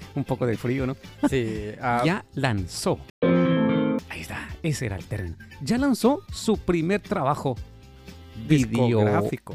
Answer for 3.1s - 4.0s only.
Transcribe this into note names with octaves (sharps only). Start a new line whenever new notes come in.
F3 C4
E3
A3
D#3